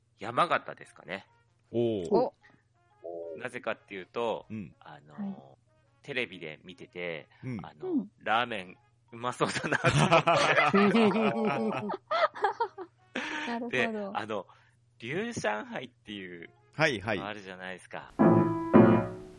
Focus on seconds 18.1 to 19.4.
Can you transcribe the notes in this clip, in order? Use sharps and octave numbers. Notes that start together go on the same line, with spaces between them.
A#1 A2 E3 E4
B1 A2 F3